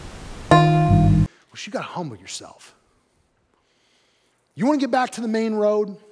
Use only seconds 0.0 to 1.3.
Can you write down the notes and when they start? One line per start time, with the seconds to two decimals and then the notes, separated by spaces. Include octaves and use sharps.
0.51 D#3 F4
0.89 G#1 G2 D#3